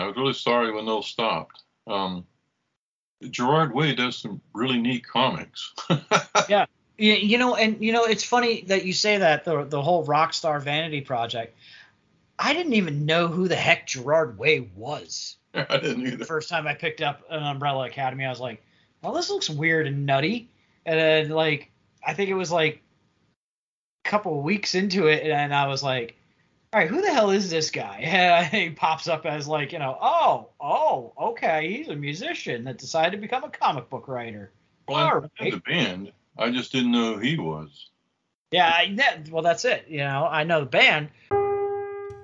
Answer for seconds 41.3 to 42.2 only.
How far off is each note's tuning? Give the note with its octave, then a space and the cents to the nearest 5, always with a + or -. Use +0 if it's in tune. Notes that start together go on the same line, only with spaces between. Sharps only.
G4 +45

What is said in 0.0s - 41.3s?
I was really sorry when those stopped. Um, Gerard Way does some really neat comics. yeah. You know, and you know, it's funny that you say that the the whole Rockstar Vanity project. I didn't even know who the heck Gerard Way was. I didn't either. The first time I picked up an Umbrella Academy, I was like, "Well, this looks weird and nutty." And then, like, I think it was like a couple weeks into it, and I was like, all right, who the hell is this guy? And he pops up as like, you know, oh, oh, okay, he's a musician that decided to become a comic book writer. Well, All right. the band. I just didn't know who he was. Yeah, I, that, well, that's it. You know, I know the band.